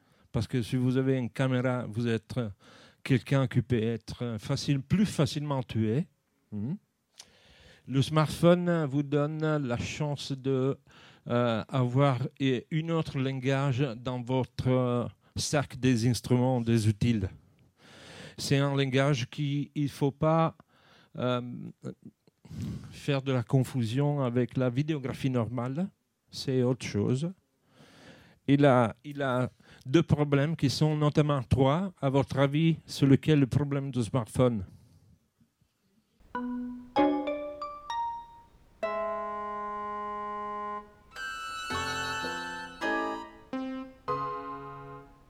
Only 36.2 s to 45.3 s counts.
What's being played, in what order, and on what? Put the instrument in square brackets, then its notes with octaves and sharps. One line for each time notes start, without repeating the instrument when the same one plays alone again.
[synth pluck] B3
D4 F#4 C5 C#5 D#5 G#5
D5
D6
A#5
[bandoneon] G#3 [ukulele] E5
[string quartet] E6 F#6 [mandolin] G6
[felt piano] F1 [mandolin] F#5 C#6 [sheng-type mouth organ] A5 G6
[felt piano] F3 C4 B4
[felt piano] A3 C#4 E4 [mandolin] G4 G#4 D#5 [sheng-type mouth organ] A#5 B5
[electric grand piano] C4
[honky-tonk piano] C#3 B4 C6 D#6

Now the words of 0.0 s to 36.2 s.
Parce que si vous avez une caméra, vous êtes euh, quelqu'un qui peut être euh, facile, plus facilement tué. Mhm. Le smartphone vous donne la chance de euh, avoir une autre langage dans votre euh, sac des instruments, des outils. C'est un langage qui il faut pas euh, faire de la confusion avec la vidéographie normale. C'est autre chose. Il a, il a deux problèmes qui sont notamment trois. À votre avis, sur lequel le problème du smartphone?